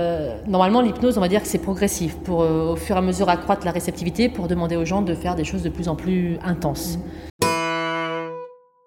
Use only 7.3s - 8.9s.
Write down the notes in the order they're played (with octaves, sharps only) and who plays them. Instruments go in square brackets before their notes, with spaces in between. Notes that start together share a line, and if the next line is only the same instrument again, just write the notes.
[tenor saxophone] E3 [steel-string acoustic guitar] B4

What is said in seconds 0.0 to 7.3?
normalement, l'hypnose, on va dire que c'est progressif, pour au fur et à mesure accroître la réceptivité, pour demander aux gens de faire des choses de plus en plus intenses.